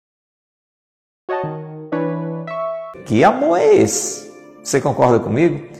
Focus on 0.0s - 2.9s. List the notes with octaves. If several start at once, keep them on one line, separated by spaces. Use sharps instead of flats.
F#4 C#5 D#5 F#5 A5
D#3
E3 D4 B4 C#5
E5 C#6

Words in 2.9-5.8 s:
Que amor é esse? Você concorda comigo?